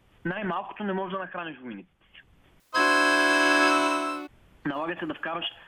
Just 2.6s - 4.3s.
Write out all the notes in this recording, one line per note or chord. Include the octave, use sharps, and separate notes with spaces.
D4 E4 F#4 C5 E6 G#6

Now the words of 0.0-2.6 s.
най-малкото не можеш да нахраниш войните си.